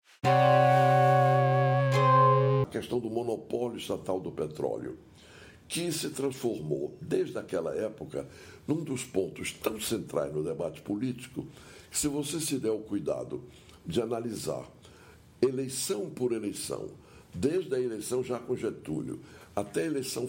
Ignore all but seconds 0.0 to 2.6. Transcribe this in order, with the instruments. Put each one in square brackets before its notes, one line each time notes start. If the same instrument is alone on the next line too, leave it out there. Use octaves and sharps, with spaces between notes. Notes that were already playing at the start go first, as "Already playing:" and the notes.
[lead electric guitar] C3 [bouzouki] G3 F4 [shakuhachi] C#5 [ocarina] F#5
[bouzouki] C4 G#4 C5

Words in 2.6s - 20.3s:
questão do monopólio estatal do petróleo, que se transformou, desde aquela época, num dos pontos tão centrais no debate político, que se você se der o cuidado de analisar eleição por eleição, desde a eleição já com Getúlio até a eleição